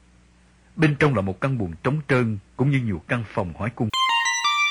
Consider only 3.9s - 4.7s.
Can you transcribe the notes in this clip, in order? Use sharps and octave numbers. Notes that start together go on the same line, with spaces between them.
C6
A#5
B6
D6